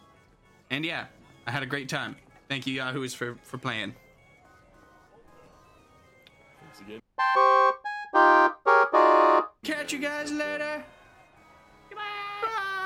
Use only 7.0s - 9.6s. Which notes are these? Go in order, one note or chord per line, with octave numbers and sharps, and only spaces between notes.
G5 A5 C6
G4 C5 C#6
G#5
D#4 F4 G4 G5
G4 G#4 A#4 C#5
D#4 F4 F#4 G#4 D5 D#5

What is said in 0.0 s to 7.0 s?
And yeah, I had a great time. Thank you, Yahoos, for for playing. Again.